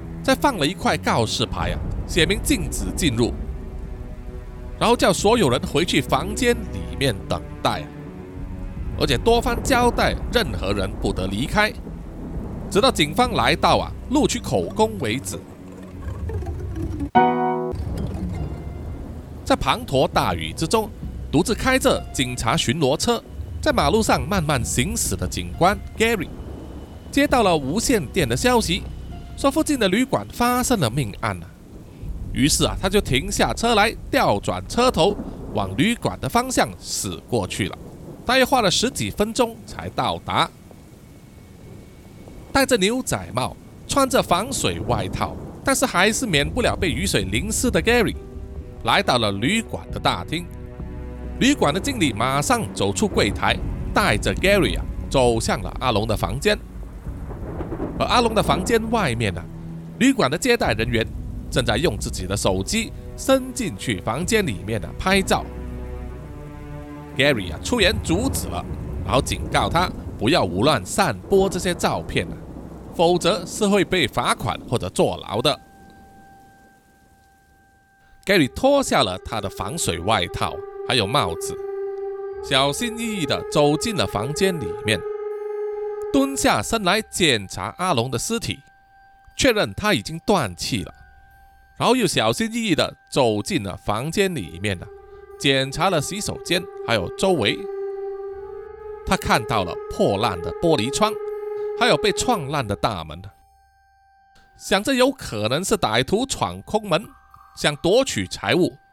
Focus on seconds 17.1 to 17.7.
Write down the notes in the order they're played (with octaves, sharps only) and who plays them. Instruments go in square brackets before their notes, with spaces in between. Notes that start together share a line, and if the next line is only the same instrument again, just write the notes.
[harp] E3 B3 F#4 B4 [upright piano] F#5 A#5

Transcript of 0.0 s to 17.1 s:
再放了一块告示牌啊，写明禁止进入。然后叫所有人回去房间里面等待，而且多方交代任何人不得离开，直到警方来到啊，录取口供为止。